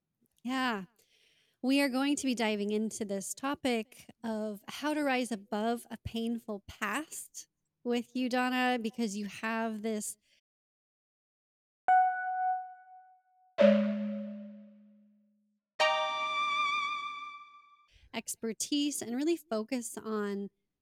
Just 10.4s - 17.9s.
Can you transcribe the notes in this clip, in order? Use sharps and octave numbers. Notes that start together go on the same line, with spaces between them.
F#5
G#3 C#5 D5 E5
D#5 G5 A#5 D6